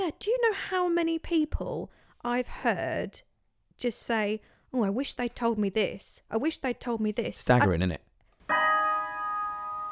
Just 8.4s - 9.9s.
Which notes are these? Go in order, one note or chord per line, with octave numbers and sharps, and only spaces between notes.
D#5 G#5 B5